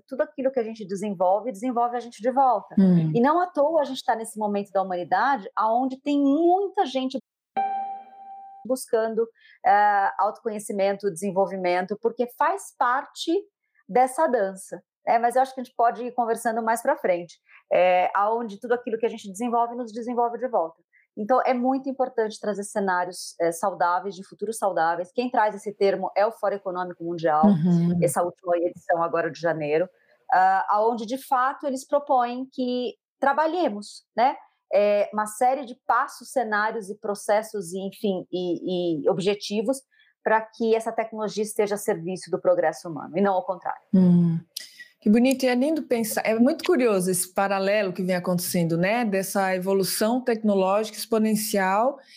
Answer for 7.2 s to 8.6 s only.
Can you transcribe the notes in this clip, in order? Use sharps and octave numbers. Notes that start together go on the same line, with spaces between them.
G5